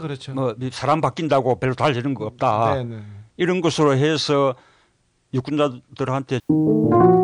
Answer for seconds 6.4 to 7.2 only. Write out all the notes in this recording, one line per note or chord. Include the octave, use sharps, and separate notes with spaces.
D#3
A3
A#2
F4
F3 F#4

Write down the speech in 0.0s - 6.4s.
그렇죠. 뭐 사람 바뀐다고 별로 달리는 거 없다. 네, 네. 이런 것으로 해서 유권자들한테